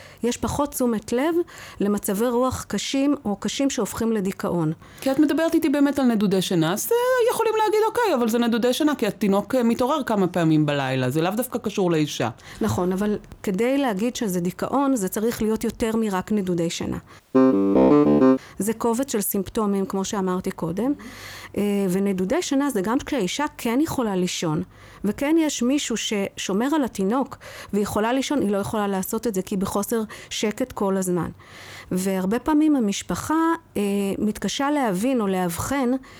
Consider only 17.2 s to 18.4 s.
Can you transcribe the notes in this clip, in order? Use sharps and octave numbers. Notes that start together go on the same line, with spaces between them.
C3
G2
C2
D3
D2
C3